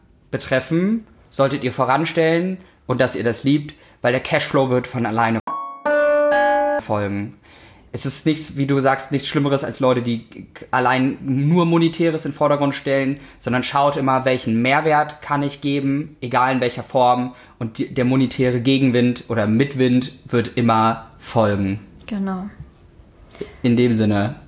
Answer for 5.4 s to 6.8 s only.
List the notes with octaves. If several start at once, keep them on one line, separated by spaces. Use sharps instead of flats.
C#6
D4
G#5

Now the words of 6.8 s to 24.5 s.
folgen. Es ist nichts, wie du sagst, nichts Schlimmeres als Leute, die allein nur Monetäres in den Vordergrund stellen, sondern schaut immer, welchen Mehrwert kann ich geben, egal in welcher Form. Und die, der monetäre Gegenwind oder Mitwind wird immer folgen. Genau. In dem Sinne.